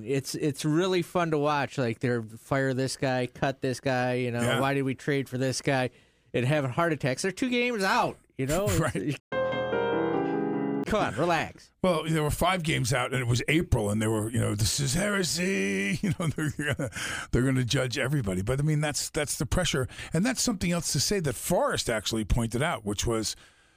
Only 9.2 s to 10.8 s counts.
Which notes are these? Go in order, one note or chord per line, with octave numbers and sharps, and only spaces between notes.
E1 C5
E1 C5
G3 A#4
E3
C#3 G4
G#3
C#3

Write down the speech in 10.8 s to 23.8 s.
Come on, relax. Well, there were five games out, and it was April, and they were, you know, this is heresy. You know, they're gonna, they're going to judge everybody. But I mean, that's that's the pressure, and that's something else to say that Forrest actually pointed out, which was,